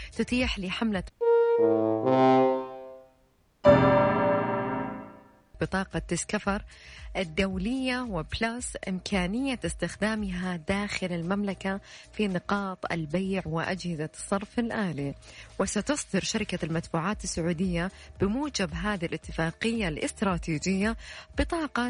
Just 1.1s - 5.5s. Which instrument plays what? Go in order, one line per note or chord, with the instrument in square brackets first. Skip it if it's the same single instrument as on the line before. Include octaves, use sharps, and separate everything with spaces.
[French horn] A#4
A2
C3
[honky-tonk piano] A#1 G#2 C3 D5 B5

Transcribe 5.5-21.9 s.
بطاقة ديسكفر الدولية وبلس إمكانية استخدامها داخل المملكة في نقاط البيع وأجهزة الصرف الآلي. وستصدر شركة المدفوعات السعودية بموجب هذه الاتفاقية الاستراتيجية بطاقة